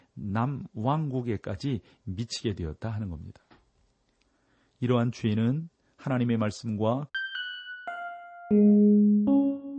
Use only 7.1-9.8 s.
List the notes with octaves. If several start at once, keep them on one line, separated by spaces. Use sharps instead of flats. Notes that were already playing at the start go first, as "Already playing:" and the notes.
G6
F#6
F5
G#3
C#4